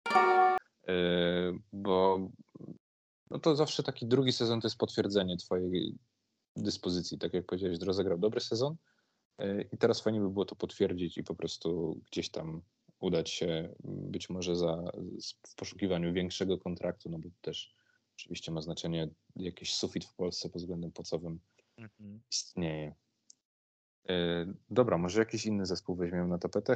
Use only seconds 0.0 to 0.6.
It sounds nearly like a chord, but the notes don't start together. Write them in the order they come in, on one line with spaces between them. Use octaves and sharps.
A#4 D5 F#4